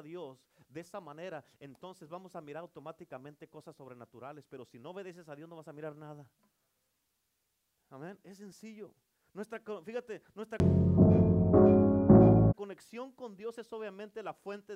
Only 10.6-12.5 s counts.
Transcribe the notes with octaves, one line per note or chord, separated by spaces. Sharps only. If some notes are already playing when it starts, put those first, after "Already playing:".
Already playing: F#1 F#2 F3 G#3
G#1 F#2 F3 A3
G#2 G#3 C#4 F#4
A1 A2 F#3 C#4 F#4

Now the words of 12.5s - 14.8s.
conexión con Dios es obviamente la fuente